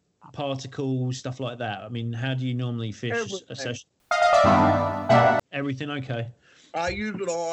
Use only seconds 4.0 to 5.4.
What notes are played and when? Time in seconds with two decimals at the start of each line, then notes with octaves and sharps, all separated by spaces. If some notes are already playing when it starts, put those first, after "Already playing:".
4.11 D#5 F5
4.22 D#5 F5
4.33 D5 E5
4.44 G2 D#3 G3 B3 D4
5.09 B2 G3 A#3 D4 E5 F#5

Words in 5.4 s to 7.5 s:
Everything okay? I use it all.